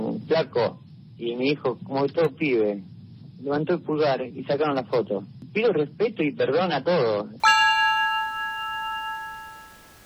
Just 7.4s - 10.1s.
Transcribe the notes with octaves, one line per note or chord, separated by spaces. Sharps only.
A5 E6 G#6 F7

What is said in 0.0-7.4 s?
flaco, y mi hijo, como todo pibe, levantó el pulgar y sacaron la foto. Pido respeto y perdón a todos.